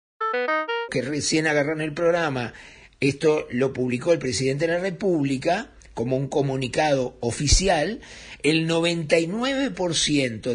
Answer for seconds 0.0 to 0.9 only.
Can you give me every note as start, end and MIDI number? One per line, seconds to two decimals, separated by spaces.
0.21 0.30 69
0.34 0.44 59
0.48 0.61 63
0.68 0.84 70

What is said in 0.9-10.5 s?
que recién agarran el programa, esto lo publicó el presidente de la República como un comunicado oficial, el 99%